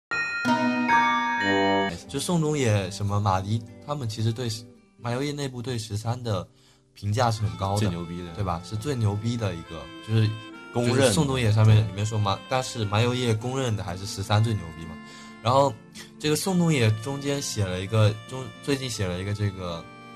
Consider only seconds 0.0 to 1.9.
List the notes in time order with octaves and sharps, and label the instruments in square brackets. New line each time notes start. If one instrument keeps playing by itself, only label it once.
[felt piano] F6 [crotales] A#6 D#7
[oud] B3 D#4
[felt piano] A#5 D6 [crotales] G6 G#6 C#7
[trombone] G2 [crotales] A#6 F#7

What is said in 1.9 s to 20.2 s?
就宋冬野什么马迪他们其实对马友业内部对十三的评价是很高的，最牛逼的，对吧？是最牛逼的一个，就是公认就是宋冬野上面里面说麻，但是麻油叶公认的还是十三最牛逼嘛。然后这个宋冬野中间写了一个中最近写了一个这个